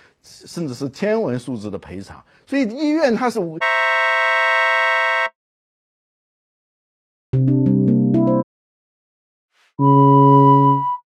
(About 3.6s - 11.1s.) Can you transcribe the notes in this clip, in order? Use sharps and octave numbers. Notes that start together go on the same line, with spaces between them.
C5 E5 A#5 C#6
C3
D4
G3
A#3
E4
C5
C#3 B5